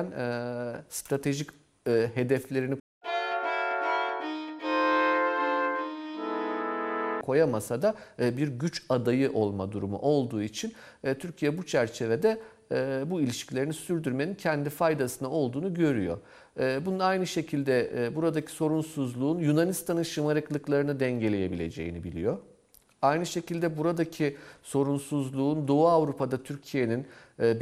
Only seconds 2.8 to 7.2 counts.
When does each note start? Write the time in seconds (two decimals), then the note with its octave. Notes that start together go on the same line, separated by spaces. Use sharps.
3.05 F4 F#4 A4 C#5 F5
3.44 E4
3.82 E4
4.21 D#4
4.60 D#4 F4 A4 C5
5.38 D4
5.77 D#4
6.15 G#3 B3 E4 A4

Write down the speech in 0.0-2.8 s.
e, stratejik e, hedeflerini